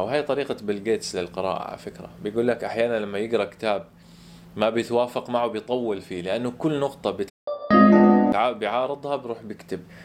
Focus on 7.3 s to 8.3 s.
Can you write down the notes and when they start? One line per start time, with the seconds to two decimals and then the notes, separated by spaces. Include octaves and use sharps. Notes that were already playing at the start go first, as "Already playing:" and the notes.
7.47 D5
7.71 G#3 C4 F4 D#5
7.92 B3 D4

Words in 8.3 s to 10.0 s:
بيعارضها بروح بيكتب.